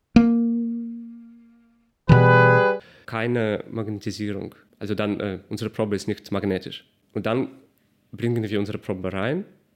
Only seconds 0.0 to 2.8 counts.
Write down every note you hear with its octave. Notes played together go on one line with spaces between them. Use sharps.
A#3
B2 E3 G3 G#4 B4